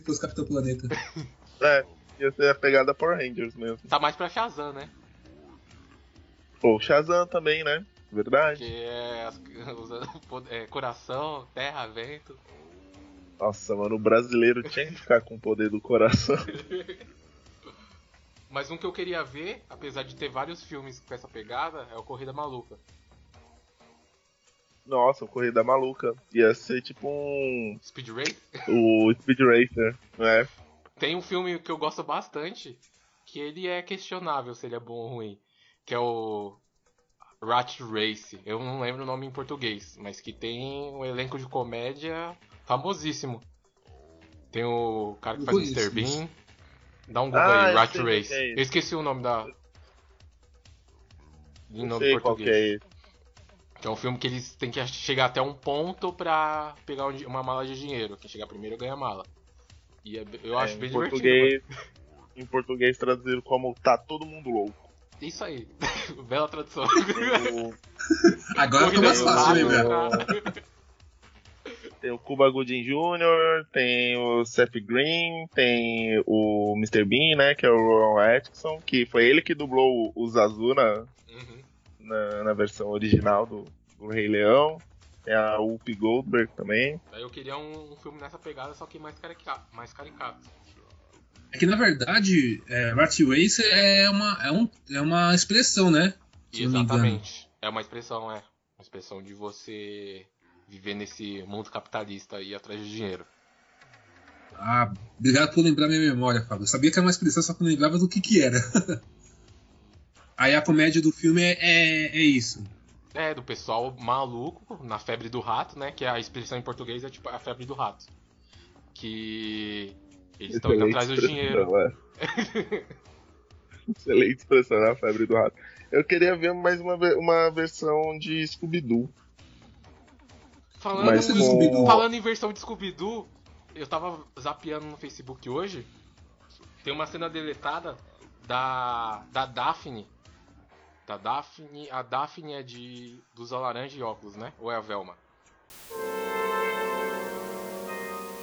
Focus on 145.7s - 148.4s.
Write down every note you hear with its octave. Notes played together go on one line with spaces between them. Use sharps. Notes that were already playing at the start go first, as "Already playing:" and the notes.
C2 C3 F#3 A#3 A4 C5
C5 D#5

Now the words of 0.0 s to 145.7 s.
fosse Capitão Planeta. É, ia ser a pegada Power Rangers mesmo. Tá mais pra Shazam, né? Ou Shazam também, né? Verdade. Que é as- pod- é, coração, terra, vento. Nossa, mano, o brasileiro tinha que ficar com o poder do coração. Mas um que eu queria ver, apesar de ter vários filmes com essa pegada, é o Corrida Maluca. Nossa, o Corrida Maluca. Ia ser tipo um. Speed Race. O Speed Racer, né? Tem um filme que eu gosto bastante, que ele é questionável se ele é bom ou ruim, que é o Rat Race. Eu não lembro o nome em português, mas que tem um elenco de comédia famosíssimo. Tem o cara que faz conheço Mr. isso. Bean. Dá um Google Ah, aí, Rat sei Race. é eu esqueci o nome da. Não nome sei qual que português. é. Que é um filme que eles têm que chegar até um ponto pra pegar um uma mala de dinheiro. Quem chegar primeiro ganha a mala. E é- eu acho É, bem em divertido. português, Em português traduzido como Tá Todo Mundo Louco. Isso aí. Bela tradução. O- Agora ficou mais fácil Tem o Cuba Gooding Jr., tem o Seth Green, tem o Mr. Bean, né? Que é o Ron Atkinson, que foi ele que dublou o Zazu na, Uhum. na, na versão original do, do Rei Leão. Tem a Whoopi Goldberg também. Aí eu queria um, um filme nessa pegada, só que mais caricato. Mais caricato. É que na verdade, é, Rat Race é uma, é, um, é uma expressão, né? Exatamente. É uma expressão, é. Uma expressão de você viver nesse mundo capitalista e atrás de dinheiro. Ah, obrigado por lembrar minha memória, Fábio. Eu sabia que era uma expressão, só que eu não lembrava do que que era. Aí a comédia do filme é, é, é isso. É, do pessoal maluco, na febre do rato, né? Que a expressão em português é tipo a febre do rato. Que eles estão indo atrás do dinheiro. é. Excelente expressão na febre do rato. Eu queria ver mais uma, uma versão de Scooby-Doo. Falando, Mas com- falando em versão de Scooby-Doo, eu tava zapeando no Facebook hoje. Tem uma cena deletada da, da Daphne. Da Daphne. A Daphne é de. dos laranja e óculos, né? Ou é a Velma?